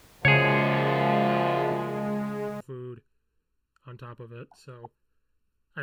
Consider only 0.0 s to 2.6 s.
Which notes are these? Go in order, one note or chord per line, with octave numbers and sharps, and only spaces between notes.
F#2 A#2 C#3 F3 G#3 G#4 C#5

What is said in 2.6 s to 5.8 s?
food on top of it. So I